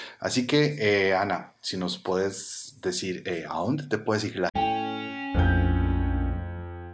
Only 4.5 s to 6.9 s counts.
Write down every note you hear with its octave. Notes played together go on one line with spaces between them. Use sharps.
A2 C#4 G5
A#1 F2 A2 F3 G6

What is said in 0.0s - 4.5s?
así que eh, Ana, si nos puedes decir eh, a dónde te puede seguir la